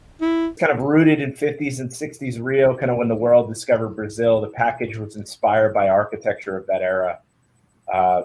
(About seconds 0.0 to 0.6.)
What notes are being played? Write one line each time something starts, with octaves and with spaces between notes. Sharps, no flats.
E4